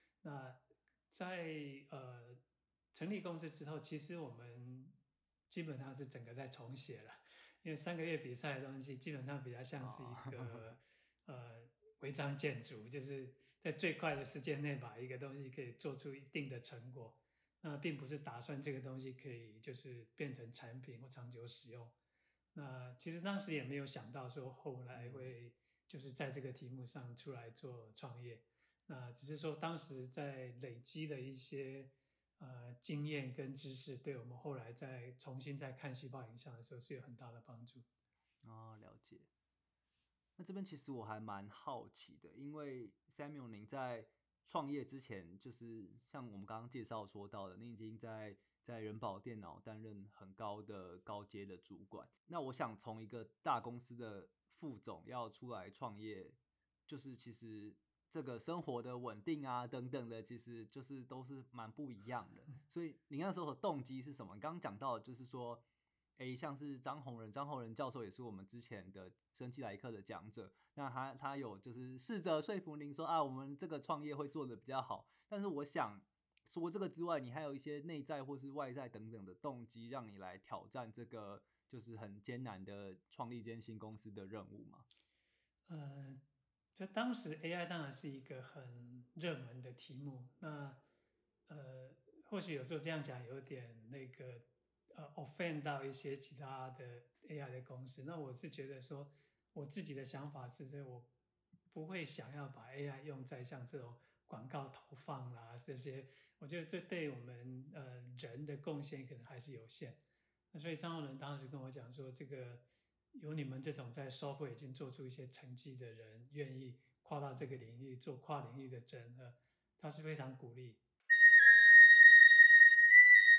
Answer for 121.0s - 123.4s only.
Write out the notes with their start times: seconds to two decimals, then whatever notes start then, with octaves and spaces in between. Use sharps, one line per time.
121.10 A#6
121.28 A#6
121.39 G#6
121.46 A#6
122.90 B6
123.04 B6
123.15 A#6